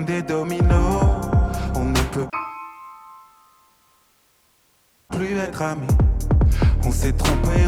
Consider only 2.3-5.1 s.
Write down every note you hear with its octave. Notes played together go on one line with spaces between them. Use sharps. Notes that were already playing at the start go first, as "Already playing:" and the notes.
A5 C6 D#6 E6 C#7 D#7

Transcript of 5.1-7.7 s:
plus être amis. On s'est trompé,